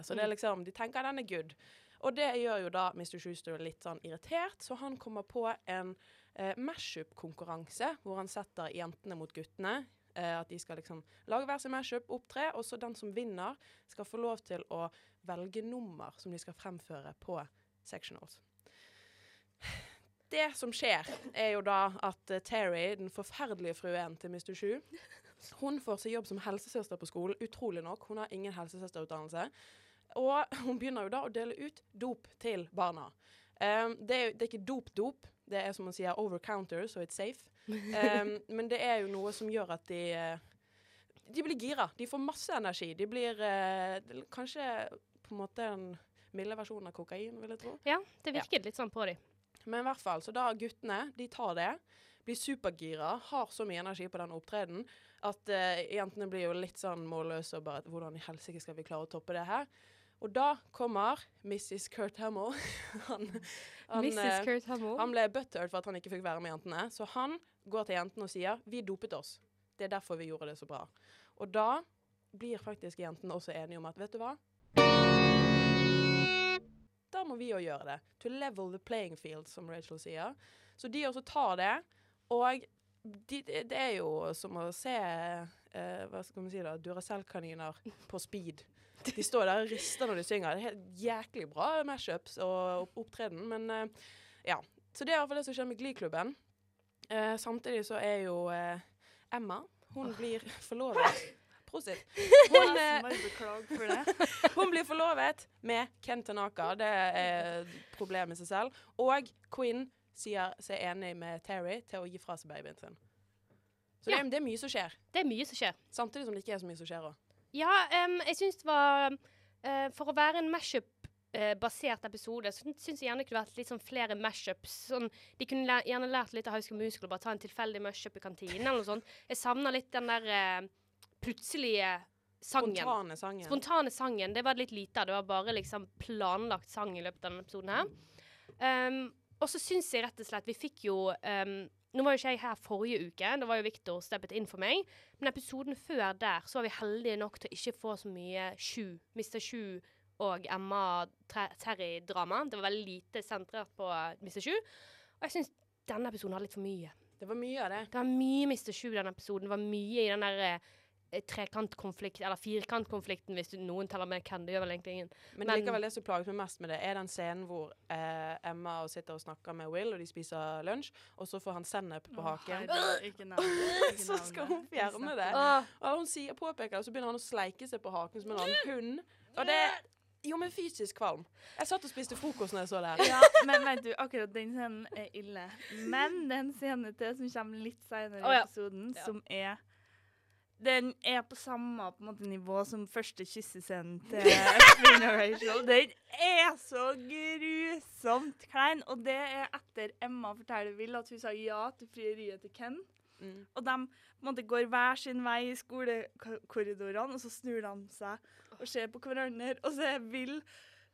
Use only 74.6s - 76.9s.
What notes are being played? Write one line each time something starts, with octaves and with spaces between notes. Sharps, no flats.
D2 C#3 F3 F#4 A#4 D5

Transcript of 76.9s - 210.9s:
da må vi òg gjøre det. To level the playing field, som Rachel sier. Så de også tar det. Og de, det det er jo som å se eh, hva skal man si da, Duracell-kaniner på speed. De står der og rister når de synger. Det er helt jæklig bra mashups og opptreden, men eh, ja. Så det er iallfall det som skjer med Glee-klubben. Eh, samtidig så er jo eh, Emma Hun blir forlovet. Prosit. Hun, eh, hun blir forlovet med Ken Tanaka. Det er problemet problem i seg selv. Og Quinn sier seg enig med Terry til å gi fra seg babyen sin. Så det, er, det er mye som skjer. Det er mye som skjer. Samtidig som det ikke er så mye som skjer òg. Ja, um, jeg syns det var uh, For å være en mashup-basert episode, så syns jeg gjerne det kunne vært litt sånn flere mashups. Sånn, de kunne læ gjerne lært litt av High School Musical og bare ta en tilfeldig mashup i kantinen eller noe sånt. Jeg savner litt den der eh, plutselige sangen. Spontane sangen. Spontane sangen. Det var litt lite av. Det var bare liksom planlagt sang i løpet av denne episoden her. Um, og så syns jeg rett og slett Vi fikk jo um, Nå var jo ikke jeg her forrige uke, da var jo Victor steppet inn for meg. Men episoden før der så var vi heldige nok til å ikke få så mye Sju, Mr. Sju og Emma Terry-drama. Det var veldig lite sentrert på Mr. Sju. Og jeg syns denne episoden hadde litt for mye. Det var mye av det. Det var mye Mr. Sju i den episoden. Det var mye i den derre eh, trekantkonflikt, eller firkantkonflikten, hvis du, noen teller med Ken. Det gjør vel egentlig ingen. Men, Men- likevel det som plaget meg mest med det, er den scenen hvor eh, Emma sitter og snakker med Will, og de spiser lunsj, og så får han sennep på haken. Så skal hun fjerne det. Og hun sier, påpeker det, og så begynner han å sleike seg på haken som en annen hund. Og det Jo, men fysisk kvalm. Jeg satt og spiste frokost når jeg så det her. Ja, men vet du, akkurat den scenen er ille. Men det er en scene til som kommer litt senere i i ja. episoden, Ja. som er Den er på samme på måte, nivå som første kyssescenen til Queen of Rachel. Den er så grusomt klein, og det er etter Emma forteller Will at hun sa ja til frieriet til Ken. Mm. Og de på måte, går hver sin vei i skolekorridorene, og så snur de seg og ser på hverandre, og så er Will